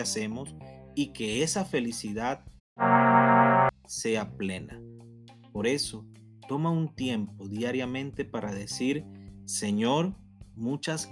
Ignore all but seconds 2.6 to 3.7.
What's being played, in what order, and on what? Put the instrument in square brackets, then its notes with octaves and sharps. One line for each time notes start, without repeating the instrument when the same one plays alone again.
[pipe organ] C3 F#3 A#3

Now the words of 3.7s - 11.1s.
sea plena. Por eso, toma un tiempo diariamente para decir, Señor, muchas